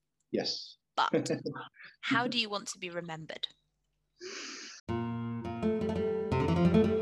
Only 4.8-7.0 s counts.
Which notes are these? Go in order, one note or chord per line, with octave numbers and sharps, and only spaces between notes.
A#2
A#2
A3
G3
A3
G3
C3
D3
E3
F3
G3
A3
G3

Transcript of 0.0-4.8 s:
Yes. But how do you want to be remembered?